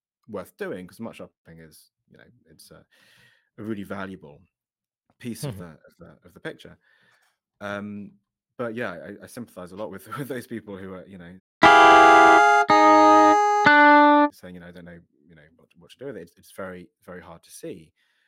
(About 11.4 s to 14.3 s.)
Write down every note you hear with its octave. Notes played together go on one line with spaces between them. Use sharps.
E4 G4 G#4 B4 F5
D#4 G#4
D4 F#6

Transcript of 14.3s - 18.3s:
saying, you know, I don't know, you know, what, what to do with it. It's, it's very, very hard to see.